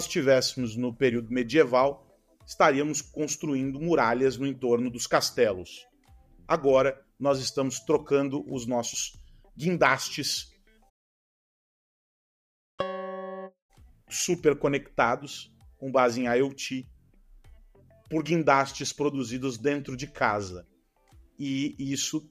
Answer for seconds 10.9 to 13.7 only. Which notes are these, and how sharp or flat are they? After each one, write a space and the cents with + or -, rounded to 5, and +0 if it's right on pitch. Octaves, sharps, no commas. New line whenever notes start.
G3 -40 C#5 +0